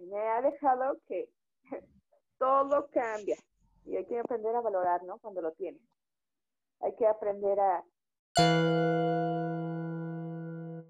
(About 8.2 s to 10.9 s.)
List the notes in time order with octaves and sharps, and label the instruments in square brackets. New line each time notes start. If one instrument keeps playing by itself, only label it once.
[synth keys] E3 F5 F#6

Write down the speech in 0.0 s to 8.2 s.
Me ha dejado que todo cambia y hay que aprender a valorar, ¿no? Cuando lo tienes. Hay que aprender a,